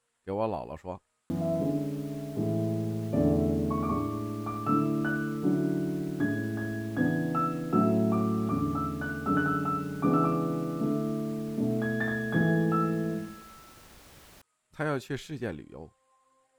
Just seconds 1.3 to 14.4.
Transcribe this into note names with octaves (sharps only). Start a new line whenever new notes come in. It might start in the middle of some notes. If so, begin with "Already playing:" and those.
Already playing: F#2 E3 B3 E4
E5
D3 G#3 C#4
A2 E3 G#3
E2 D3 A3 C#4 D5
E5
C#6
D6
A2 G#3 D4 C#6
D6
D3 A3 E4 E6
F#6
D3 F#3 C#4 E4
A2 G#3 C#4 E4 G#6
G#6
C#3 E3 B3 D4 G#6
E6
A2 F#3 A3 C#4 E6
D6
E2 D3 A3 C#4 D6
E6
F#6
F#2 D3 G#3 C#4 E6
F#6
E6
E6
C#3 E3 G#3 B3 D4 D6
E6
D6
D3 A3 E4
B2 A3 E4
G#6
A6
G#6
G#2 E3 A3 G#6
E6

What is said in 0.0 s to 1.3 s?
给我姥姥说